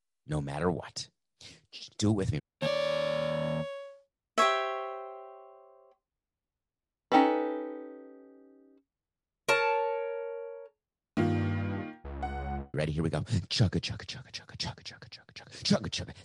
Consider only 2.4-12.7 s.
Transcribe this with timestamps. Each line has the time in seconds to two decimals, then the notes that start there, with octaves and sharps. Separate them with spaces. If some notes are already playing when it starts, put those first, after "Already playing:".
2.62 D#2 C#5 D5
4.38 G4 C5 C#5 E5
7.12 C#4 D#4 G4 A4 B4
9.48 A#4 C#5 A5
11.17 G2 D#3 A#3 F4
12.04 C#2
12.23 F#5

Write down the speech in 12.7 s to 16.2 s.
Ready? Here we go. Chugga, chugga, chugga, chugga, chugga, chugga, chugga, chugga, chugga, chugga.